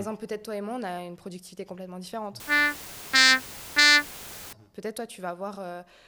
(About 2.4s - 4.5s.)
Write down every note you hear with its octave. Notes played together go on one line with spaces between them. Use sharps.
D4
C4
D4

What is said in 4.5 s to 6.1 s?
Mm-hmm. Peut-être toi, tu vas avoir euh,